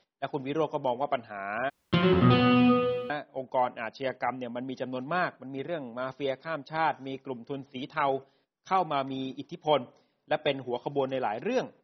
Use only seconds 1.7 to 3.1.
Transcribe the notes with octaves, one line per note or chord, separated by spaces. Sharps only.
F3
F#3
F2
B2
B3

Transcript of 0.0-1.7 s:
และคุณวิโรจน์ก็มองว่าปัญหา